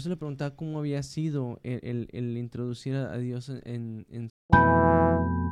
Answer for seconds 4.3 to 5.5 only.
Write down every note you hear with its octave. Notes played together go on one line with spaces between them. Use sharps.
F2 B2 E3 A3 G#5 B5 G6